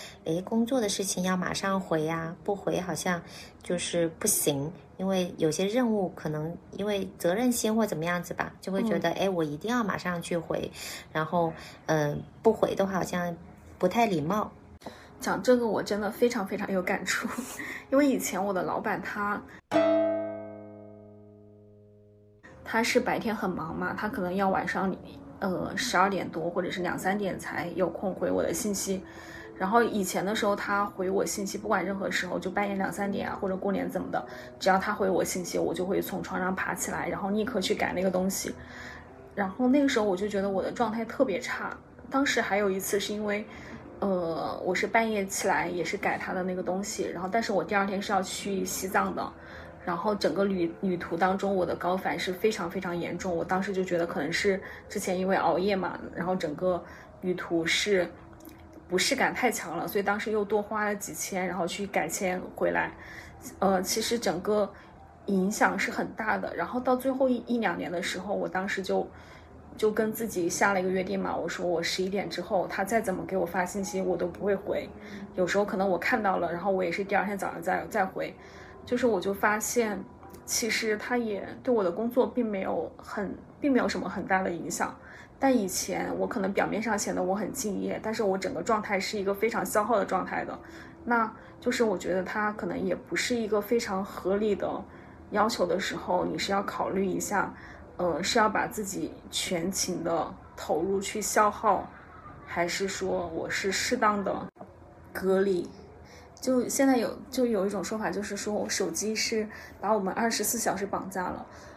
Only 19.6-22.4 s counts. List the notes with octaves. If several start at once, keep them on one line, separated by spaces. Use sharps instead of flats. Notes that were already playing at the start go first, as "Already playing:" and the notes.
G#2 D#4 E5